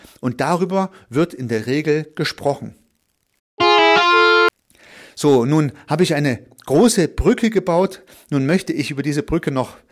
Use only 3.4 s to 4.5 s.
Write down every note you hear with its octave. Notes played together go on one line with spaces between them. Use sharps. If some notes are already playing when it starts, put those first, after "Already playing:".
F4 G#4
E4
F4
A4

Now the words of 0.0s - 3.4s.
Und darüber wird in der Regel gesprochen.